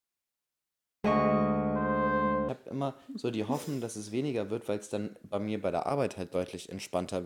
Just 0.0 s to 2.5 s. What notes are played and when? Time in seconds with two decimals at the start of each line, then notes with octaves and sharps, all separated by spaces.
1.04 D2 G#3 D#5 C#6
1.76 C5